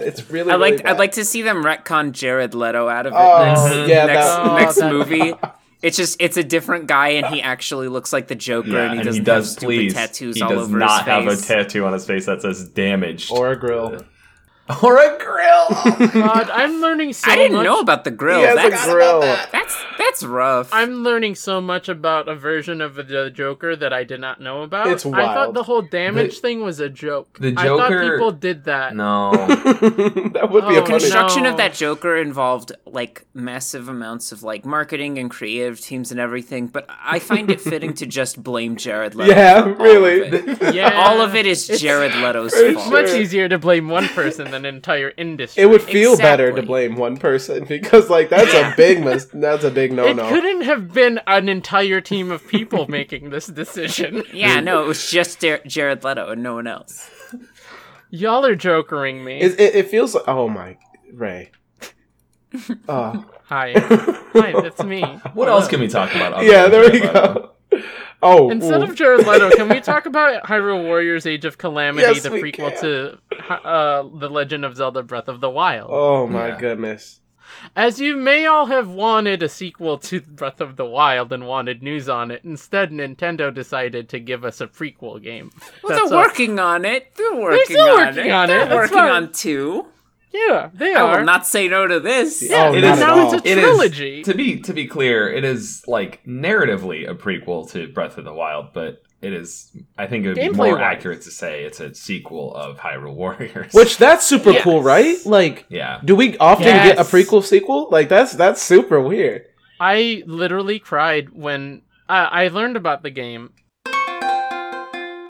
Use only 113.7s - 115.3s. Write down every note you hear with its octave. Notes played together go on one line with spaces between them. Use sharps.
C5
C#6
F4
G5
C5
F4
C5
F4